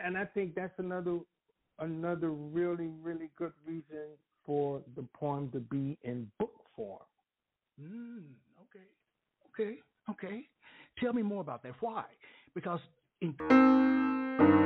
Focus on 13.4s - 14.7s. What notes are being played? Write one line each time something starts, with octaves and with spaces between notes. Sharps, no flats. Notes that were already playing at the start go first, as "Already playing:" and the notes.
Already playing: D#2
C4
G2 D#3